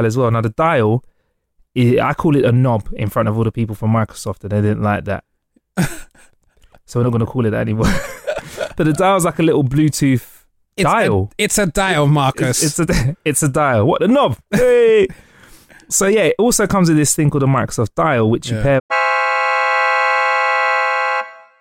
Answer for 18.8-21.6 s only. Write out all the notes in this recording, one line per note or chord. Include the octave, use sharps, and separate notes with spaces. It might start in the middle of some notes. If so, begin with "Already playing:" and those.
C5 E5 G#5 C#6 F6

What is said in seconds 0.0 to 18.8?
as well. Now the dial, i I call it a knob in front of all the people from Microsoft, and they didn't like that. so we're not going to call it that anymore. but the dial's like a little Bluetooth It's dial. A, it's a dial, Marcus. It's, it's a it's a dial. What the knob? Hey. so yeah, it also comes with this thing called a Microsoft Dial, which you pair